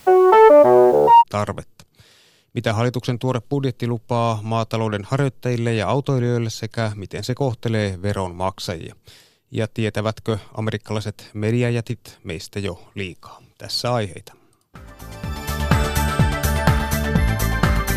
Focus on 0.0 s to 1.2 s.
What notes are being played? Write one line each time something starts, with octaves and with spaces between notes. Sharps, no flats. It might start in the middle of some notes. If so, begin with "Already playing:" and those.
F#4
A4
D4
B2
D2
A#5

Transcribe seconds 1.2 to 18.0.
tarvetta. Mitä hallituksen tuore budjetti lupaa maatalouden harjoittajille ja autoilijoille sekä miten se kohtelee veronmaksajia. Ja tietävätkö amerikkalaiset mediajätit meistä jo liikaa? Tässä aiheita.